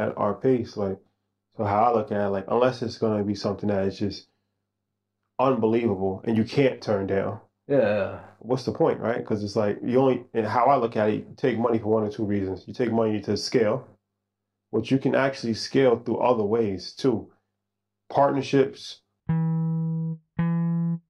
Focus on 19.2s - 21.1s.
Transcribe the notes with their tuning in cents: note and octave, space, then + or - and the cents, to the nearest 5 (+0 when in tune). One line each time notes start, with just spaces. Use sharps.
E3 -25
E3 +35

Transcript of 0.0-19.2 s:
at our pace. Like, so how I look at it, like, unless it's going to be something that is just unbelievable and you can't turn down, Yeah. what's the point, right? Because it's like you only, and how I look at it, you take money for one or two reasons. You take money to scale, which you can actually scale through other ways too. Partnerships,